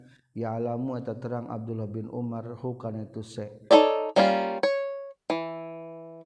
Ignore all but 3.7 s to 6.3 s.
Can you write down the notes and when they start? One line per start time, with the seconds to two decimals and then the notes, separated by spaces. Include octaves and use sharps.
3.71 D#4 F4 A4 C#5 D5
4.16 G3 A#3 C#4 D#4 F4
4.63 C#5
5.30 E3